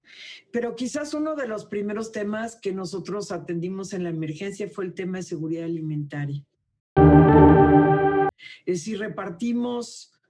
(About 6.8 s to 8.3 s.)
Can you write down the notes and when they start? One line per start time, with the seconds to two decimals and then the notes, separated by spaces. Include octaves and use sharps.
6.97 D#2 D3 G4
7.13 G4
7.28 D#2 D3 A4
7.38 G4
7.49 G4
7.60 D3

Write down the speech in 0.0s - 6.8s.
Pero quizás uno de los primeros temas que nosotros atendimos en la emergencia fue el tema de seguridad alimentaria.